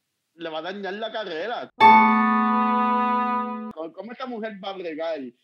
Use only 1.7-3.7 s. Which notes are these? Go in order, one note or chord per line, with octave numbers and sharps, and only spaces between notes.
A3 B3 G#4 A5 C#6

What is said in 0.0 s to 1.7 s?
le va a dañar la carrera.